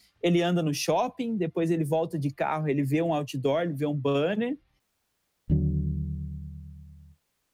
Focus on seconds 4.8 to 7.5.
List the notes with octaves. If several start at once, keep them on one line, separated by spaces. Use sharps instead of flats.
D#2 D3 F#3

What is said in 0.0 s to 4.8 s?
Ele anda no shopping, depois ele volta de carro, ele vê um outdoor, ele vê um banner,